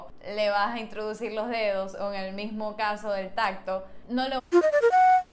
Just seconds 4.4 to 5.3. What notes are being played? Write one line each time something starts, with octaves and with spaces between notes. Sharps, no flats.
F4
D#5
D5
A#4
F#5